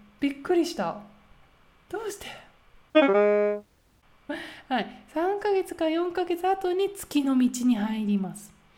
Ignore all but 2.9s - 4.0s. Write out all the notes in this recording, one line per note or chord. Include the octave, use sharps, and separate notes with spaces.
D#4
C#4
G3
G#3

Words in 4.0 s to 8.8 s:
はい。3ヶ月か4ヶ月後に月の道に入ります。